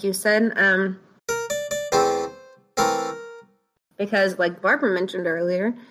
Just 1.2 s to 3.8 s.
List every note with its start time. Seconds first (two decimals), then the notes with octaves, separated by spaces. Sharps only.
1.29 A#4
1.50 D5
1.71 D5
1.92 E2 E3 A3 C4 C5
2.77 E3 A3 C4 A#4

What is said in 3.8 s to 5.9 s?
because like Barbara mentioned earlier,